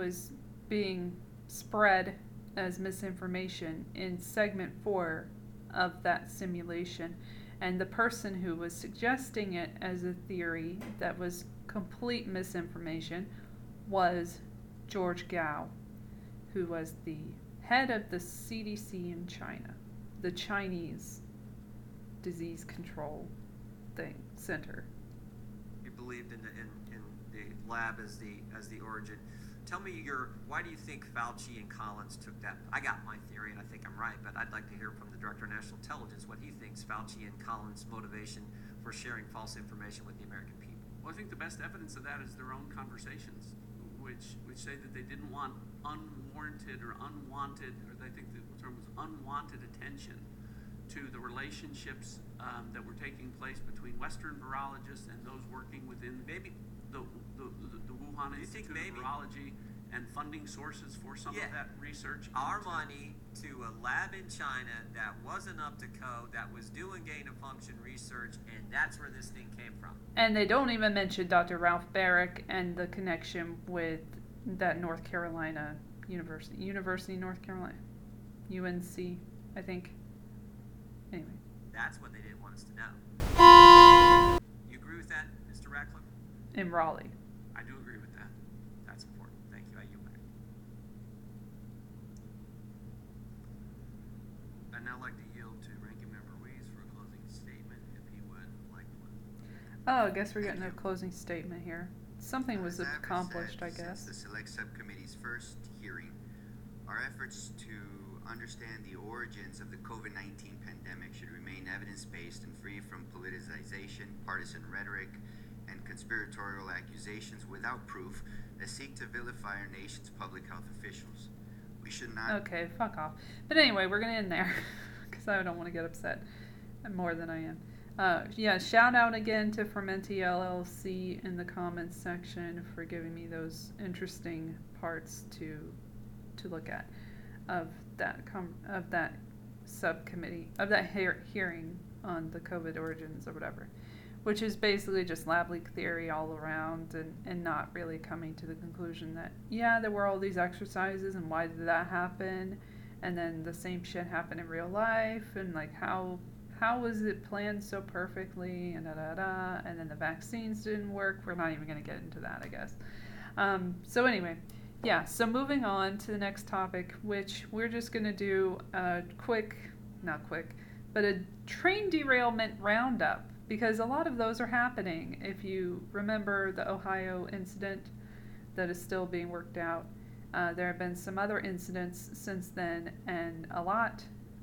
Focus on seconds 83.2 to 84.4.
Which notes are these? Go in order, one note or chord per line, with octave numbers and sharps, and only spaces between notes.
F4 B5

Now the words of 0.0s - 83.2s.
was being spread as misinformation in segment four of that simulation. And the person who was suggesting it as a theory that was complete misinformation was George Gao, who was the head of the CDC in China, the Chinese disease control thing center. You believed in the, in, in the lab as the as the origin. Tell me your why do you think Fauci and Collins took that? I got my theory and I think I'm right, but I'd like to hear from the Director of National Intelligence what he thinks Fauci and Collins' motivation for sharing false information with the American people. Well, I think the best evidence of that is their own conversations, which which say that they didn't want unwarranted or unwanted, or they think the term was unwanted attention to the relationships um, that were taking place between Western virologists and those working within maybe the the, the, the Wuhan You think Institute maybe- of Virology and funding sources for some Yeah. of that research. Our into- money to a lab in China that wasn't up to code, that was doing gain of function research, and that's where this thing came from. And they don't even mention Dr. Ralph Baric and the connection with that North Carolina University, University of North Carolina, UNC, I think. Anyway, That's what they didn't want us to know.